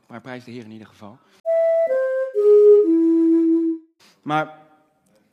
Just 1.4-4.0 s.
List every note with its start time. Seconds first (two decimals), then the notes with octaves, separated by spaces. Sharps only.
1.46 E5
1.88 C5
2.35 G#4
2.83 E4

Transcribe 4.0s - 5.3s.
Maar